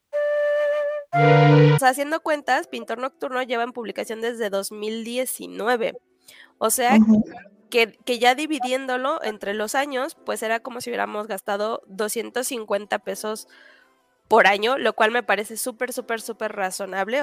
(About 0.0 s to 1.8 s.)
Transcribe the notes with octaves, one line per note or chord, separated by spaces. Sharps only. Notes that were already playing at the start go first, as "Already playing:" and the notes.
D5
D3 A#4 B4 F5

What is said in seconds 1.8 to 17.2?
sea, haciendo cuentas, Pintor Nocturno lleva en publicación desde 2019. O sea, que, que ya dividiéndolo entre los años, pues era como si hubiéramos gastado 250 pesos por año, lo cual me parece súper, súper, súper razonable.